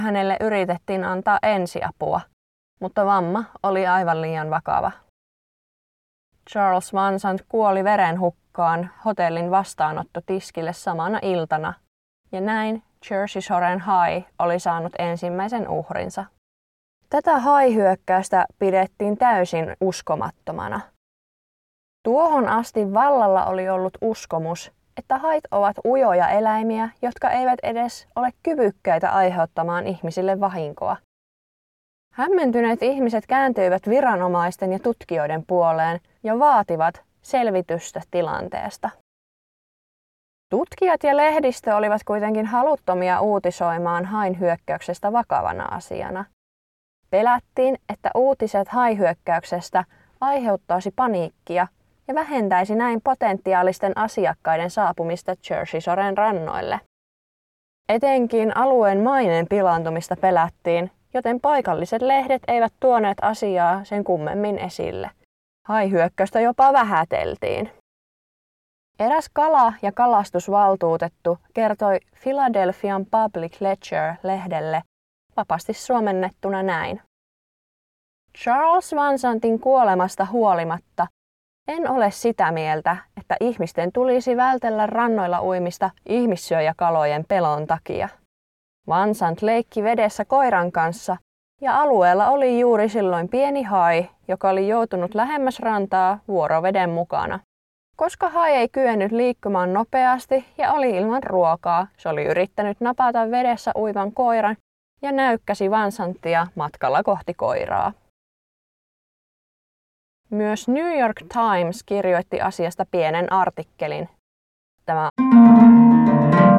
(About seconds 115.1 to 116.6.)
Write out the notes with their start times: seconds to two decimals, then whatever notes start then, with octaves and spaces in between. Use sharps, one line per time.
115.18 C4
115.31 A#3
115.45 D#3 A3
115.56 D#2 A3 A#3
115.75 D#3
115.91 D#2
116.06 D2
116.22 D#3
116.32 C3 F3 G3